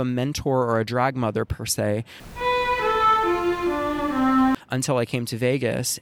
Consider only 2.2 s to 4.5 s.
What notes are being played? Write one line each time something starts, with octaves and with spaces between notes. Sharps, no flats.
B4
A4
F4
D4
C4